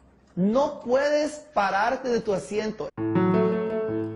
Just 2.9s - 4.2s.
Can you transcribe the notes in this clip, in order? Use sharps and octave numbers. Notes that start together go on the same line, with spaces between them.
A2
F#3
A3
A3
A3
A2